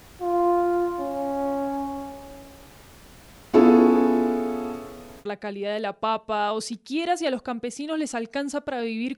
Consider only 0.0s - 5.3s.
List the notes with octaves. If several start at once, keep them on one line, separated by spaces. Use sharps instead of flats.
F4
C#4
B3 C#4 E4 F4 G#4 A4